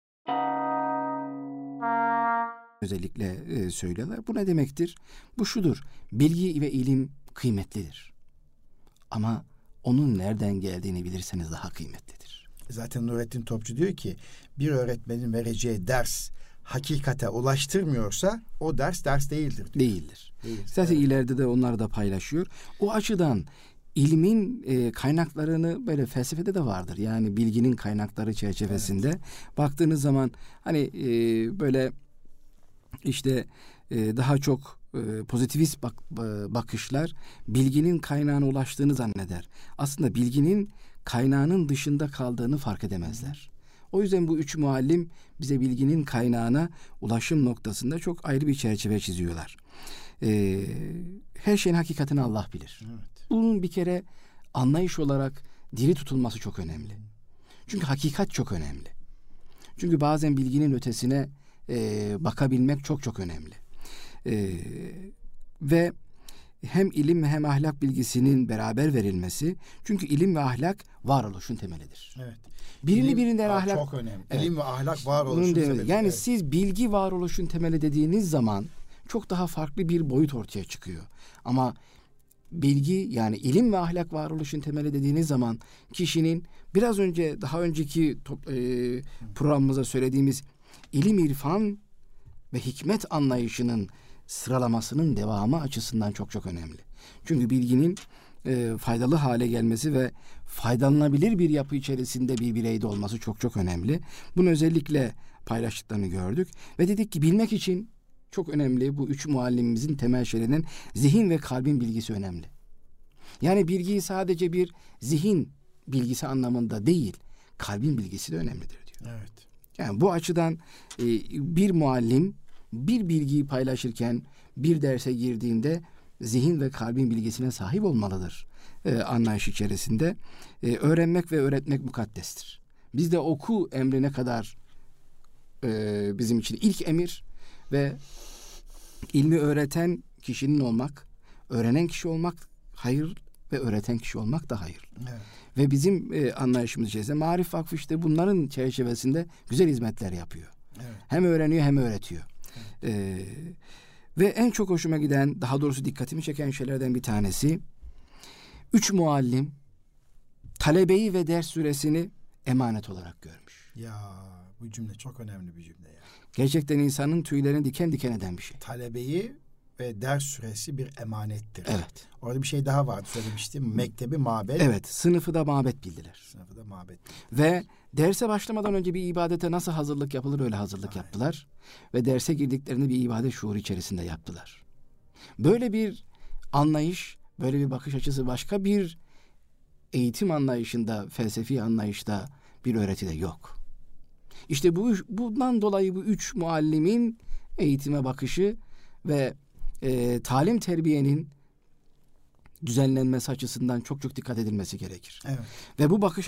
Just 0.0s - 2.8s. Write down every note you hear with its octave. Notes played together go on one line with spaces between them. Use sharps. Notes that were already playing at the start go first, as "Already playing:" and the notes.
C#3 D#4 B4 F#5
A#3